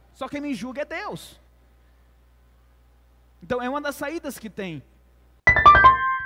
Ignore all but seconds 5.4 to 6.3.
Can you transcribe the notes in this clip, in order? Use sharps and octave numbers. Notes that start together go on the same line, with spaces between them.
B6
A6
D6
G6
C6